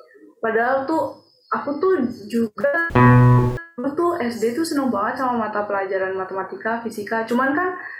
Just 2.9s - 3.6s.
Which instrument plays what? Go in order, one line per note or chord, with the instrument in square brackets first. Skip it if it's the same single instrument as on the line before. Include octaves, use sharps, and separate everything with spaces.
[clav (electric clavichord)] B2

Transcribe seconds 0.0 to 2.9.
Padahal tuh aku tuh juga